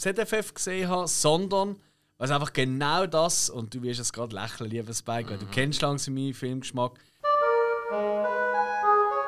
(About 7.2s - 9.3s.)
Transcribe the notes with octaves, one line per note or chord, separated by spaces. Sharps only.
D5
A#4
G#3
B4
G#5
G#4
C#5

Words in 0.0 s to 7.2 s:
ZFF gesehen habe, sondern weil es einfach genau das, und du wirst es gerade lächeln, lieber Spike, weil du kennst langsam meinen Filmgeschmack,